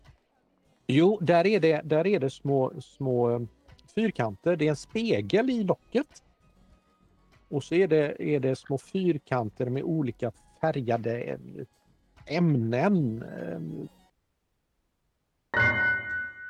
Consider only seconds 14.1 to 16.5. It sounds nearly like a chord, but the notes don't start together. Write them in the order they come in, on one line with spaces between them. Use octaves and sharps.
A#6 F#6 C7